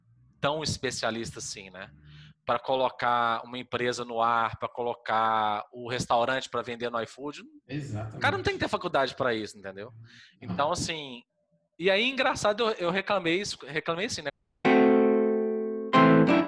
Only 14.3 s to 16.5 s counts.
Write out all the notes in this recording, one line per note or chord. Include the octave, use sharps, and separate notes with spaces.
A3 C4 F#4
A2 E3 A3 C4 C6
F#2 D4 E4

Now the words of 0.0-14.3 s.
tão especialista assim, né? Para colocar uma empresa no ar, para colocar o restaurante para vender no iFood. Exatamente. O cara não tem que ter faculdade para isso, entendeu? Então, assim. E aí, engraçado, eu reclamei isso, reclamei assim, né?